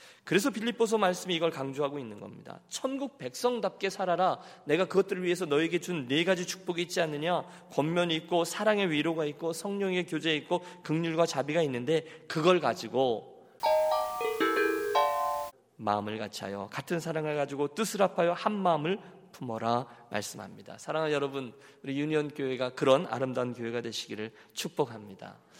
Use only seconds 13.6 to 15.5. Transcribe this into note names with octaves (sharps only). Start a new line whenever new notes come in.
D#5 G5 A5 A#5
F#5 A#5 D6
A4 A#4
E4 G4 A4 E6 G6 G#6
G#4 A#4 G6 G#6
D5 F5 F#5 A5 C6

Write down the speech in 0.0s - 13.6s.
그래서 빌립보서 말씀이 이걸 강조하고 있는 겁니다. 천국 백성답게 살아라. 내가 그것들을 위해서 너에게 준 네 가지 축복이 있지 않느냐? 권면이 있고 사랑의 위로가 있고 성령의 교제 있고 극률과 자비가 있는데 그걸 가지고